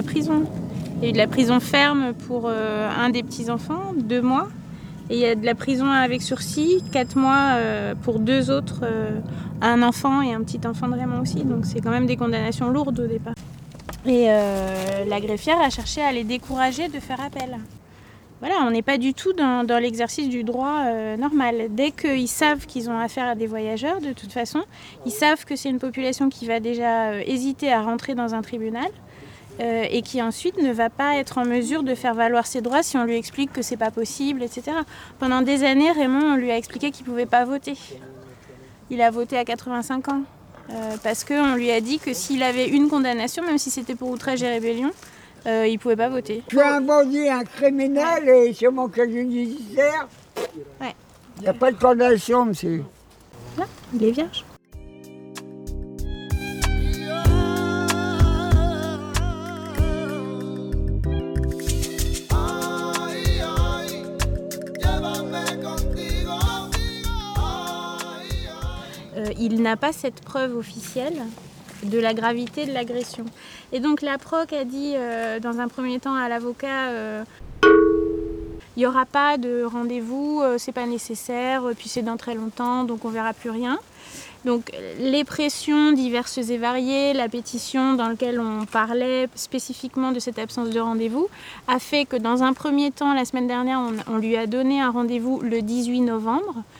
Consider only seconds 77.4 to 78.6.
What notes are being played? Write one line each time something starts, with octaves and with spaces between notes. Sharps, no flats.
E4 G#4 A4